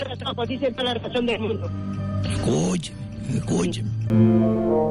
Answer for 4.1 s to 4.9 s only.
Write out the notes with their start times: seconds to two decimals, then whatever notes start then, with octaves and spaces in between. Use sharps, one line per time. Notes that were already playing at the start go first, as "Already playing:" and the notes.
Already playing: A2 F3
4.40 A3
4.54 F3
4.68 D#3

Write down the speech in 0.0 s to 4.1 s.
la razón, pues dice toda la razón del mundo. Escúcheme, escúcheme,